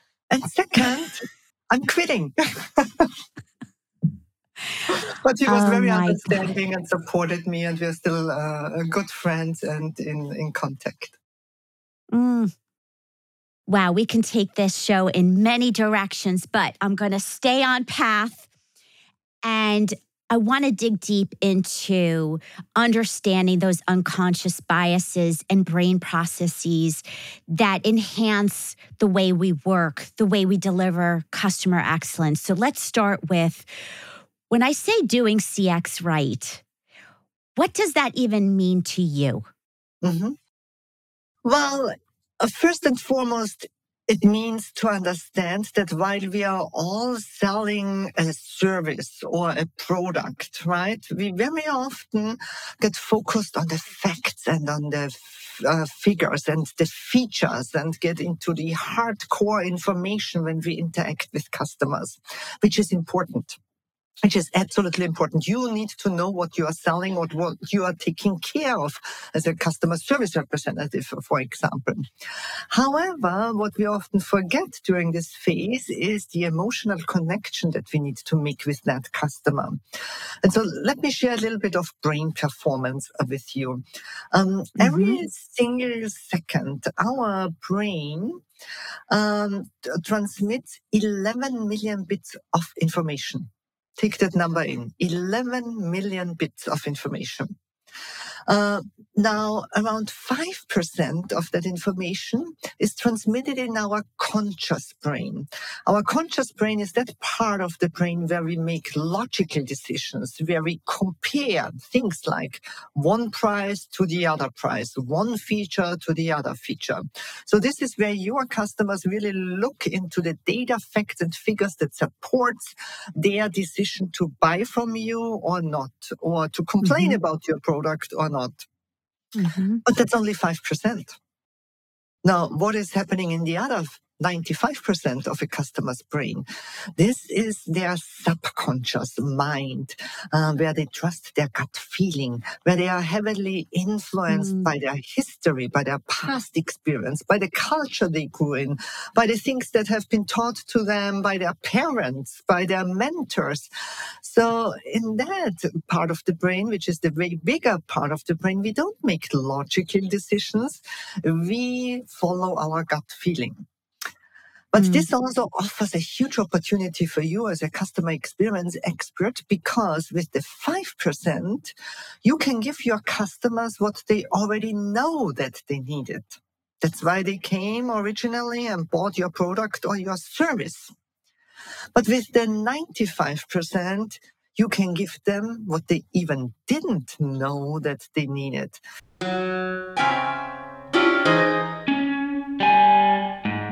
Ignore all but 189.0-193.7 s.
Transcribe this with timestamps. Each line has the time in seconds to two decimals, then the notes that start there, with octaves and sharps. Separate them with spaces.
189.21 F#3
189.97 C#3 C4 C#4 E5 G5 G#5
190.93 C#4 D4 E4 F4 G4
191.25 E3 D#4 G#4 C5 D#5
191.88 C#4
192.60 G3 G#5
193.45 G#2